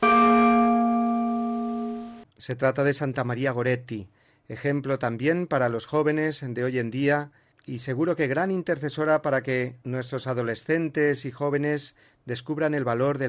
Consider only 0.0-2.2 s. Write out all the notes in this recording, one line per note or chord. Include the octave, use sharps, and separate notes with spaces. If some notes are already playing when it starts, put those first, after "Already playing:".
A#3 G#4 F5 D6 G6 D7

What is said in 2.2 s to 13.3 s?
Se trata de Santa María Goretti, ejemplo también para los jóvenes de hoy en día y seguro que gran intercesora para que nuestros adolescentes y jóvenes descubran el valor de